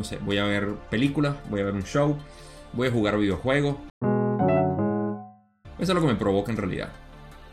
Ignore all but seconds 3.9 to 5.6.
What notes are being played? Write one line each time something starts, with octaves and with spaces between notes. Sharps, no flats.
B2 G#3
F#2 D3 F#3 F#5
E5
F#5
A2 G#3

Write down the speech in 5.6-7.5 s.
Eso es lo que me provoca en realidad.